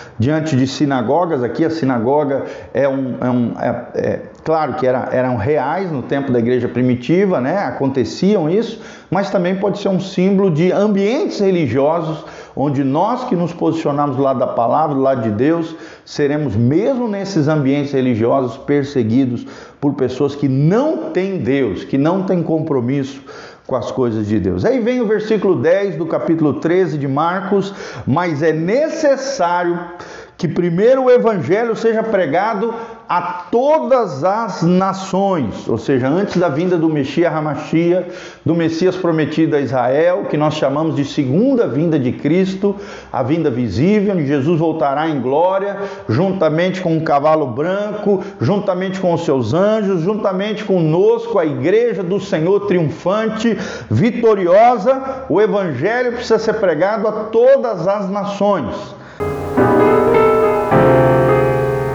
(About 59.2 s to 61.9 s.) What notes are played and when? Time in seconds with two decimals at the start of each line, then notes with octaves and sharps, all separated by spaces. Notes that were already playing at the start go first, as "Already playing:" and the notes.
Already playing: F#1 F2 D3 G3 G#4
59.57 B1 A#2 G3 B3 D#4 G4
59.79 G#4
59.86 A4
60.07 A#4
60.14 A4
60.43 G#4
60.71 D2 C3 F3 G4
61.29 G#4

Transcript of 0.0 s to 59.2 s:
diante de sinagogas. Aqui a sinagoga é um. É um é, é, claro que era, eram reais no tempo da igreja primitiva, né? aconteciam isso, mas também pode ser um símbolo de ambientes religiosos onde nós que nos posicionamos do lado da palavra, do lado de Deus, seremos mesmo nesses ambientes religiosos perseguidos por pessoas que não têm Deus, que não têm compromisso com as coisas de Deus. Aí vem o versículo 10 do capítulo 13 de Marcos, mas é necessário que primeiro o evangelho seja pregado a todas as nações, ou seja, antes da vinda do Messias Hamashia, do Messias prometido a Israel, que nós chamamos de segunda vinda de Cristo, a vinda visível, onde Jesus voltará em glória, juntamente com um cavalo branco, juntamente com os seus anjos, juntamente conosco, a igreja do Senhor triunfante, vitoriosa. O evangelho precisa ser pregado a todas as nações.